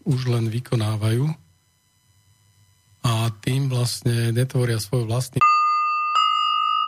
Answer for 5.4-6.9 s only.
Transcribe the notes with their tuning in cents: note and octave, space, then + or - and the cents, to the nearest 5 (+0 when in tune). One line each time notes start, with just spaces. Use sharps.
D#6 -35
D#6 +40